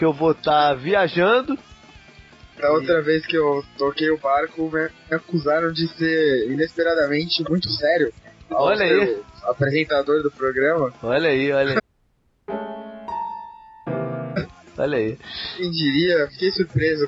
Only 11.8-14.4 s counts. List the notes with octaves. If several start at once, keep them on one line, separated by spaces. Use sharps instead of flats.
G#3 A3 C#4
A5 A#5
C3 D#3 E3 A#3